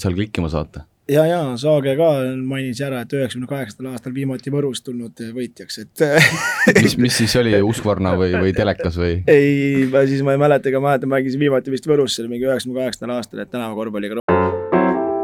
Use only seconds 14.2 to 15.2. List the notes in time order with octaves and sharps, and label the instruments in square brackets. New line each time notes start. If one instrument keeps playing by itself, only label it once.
[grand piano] F#2 [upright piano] A4 C5
[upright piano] A4 C5
[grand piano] F#3 C4 E4
[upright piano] E4 G4
G4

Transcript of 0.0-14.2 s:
seal klikkima saate ja, ja Saage ka mainis ära, et üheksakümne kaheksandal aastal viimati Võrust tulnud võitjaks, et mis, mis siis oli, Uskvarna või, või telekas või? ei, ma siis ma ei mäleta, aga mäletan, mängisin viimati vist Võrus seal mingi üheksakümne kaheksandal aastal, et tänavakorvpalliga